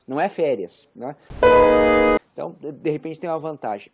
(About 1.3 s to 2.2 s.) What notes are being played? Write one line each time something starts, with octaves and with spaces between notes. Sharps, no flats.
A#3 D#4 G#4 B4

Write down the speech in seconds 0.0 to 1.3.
não é férias. Né?